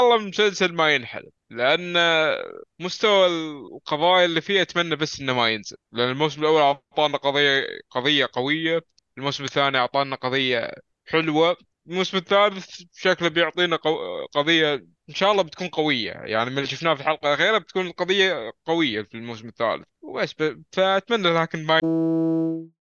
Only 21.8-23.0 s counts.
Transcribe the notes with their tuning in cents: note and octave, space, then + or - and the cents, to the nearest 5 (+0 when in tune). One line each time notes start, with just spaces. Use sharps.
E3 -20